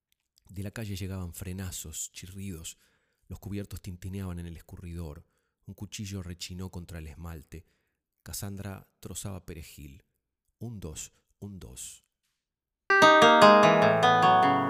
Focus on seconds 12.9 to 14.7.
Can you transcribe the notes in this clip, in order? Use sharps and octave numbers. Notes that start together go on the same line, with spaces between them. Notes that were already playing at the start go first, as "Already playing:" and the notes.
Already playing: G4
D#4
A#3
G#3
E3
A2
B3
F#3
C#3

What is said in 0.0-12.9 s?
De la calle llegaban frenazos, chirridos, los cubiertos tintineaban en el escurridor, un cuchillo rechinó contra el esmalte. Cassandra trozaba perejil. Un dos, un dos.